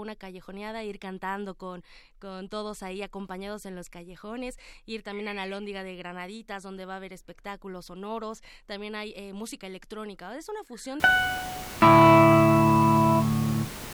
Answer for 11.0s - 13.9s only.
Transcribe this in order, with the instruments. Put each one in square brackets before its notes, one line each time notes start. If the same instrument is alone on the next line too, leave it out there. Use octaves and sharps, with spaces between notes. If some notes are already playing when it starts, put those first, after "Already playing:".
[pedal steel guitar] F#5
[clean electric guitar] D2 A2 [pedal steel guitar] E4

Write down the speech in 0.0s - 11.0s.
una callejoneada, ir cantando con, con todos ahí acompañados en los callejones, ir también a la Lóndiga de Granaditas, donde va a haber espectáculos sonoros, también hay eh, música electrónica. Es una fusión